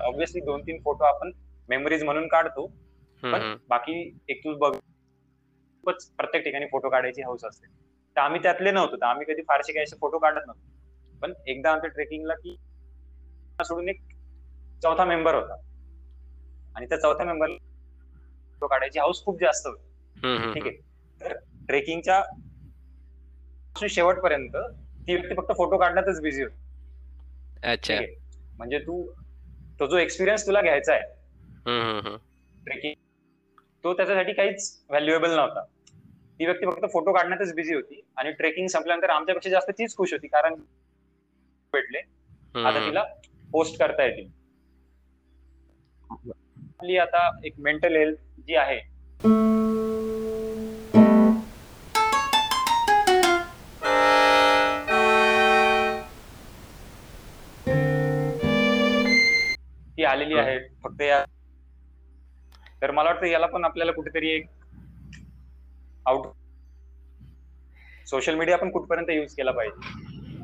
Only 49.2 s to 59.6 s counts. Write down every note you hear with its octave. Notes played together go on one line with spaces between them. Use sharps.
A3
G3 A3 B3 D#5
A4
C#5
A5
C6
A#5
G#4
F#4
F4
D4 G#4 A#4 C5 D#5 E5
A3 F#4 A4 D#5 G5
D3 C4 A#4
G#3 B3 D5
C7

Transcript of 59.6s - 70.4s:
ती आलेली आहे फक्त या तर मला वाटतं याला पण आपल्याला कुठेतरी एक आउट सोशल मीडिया पण कुठपर्यंत युज केला पाहिजे.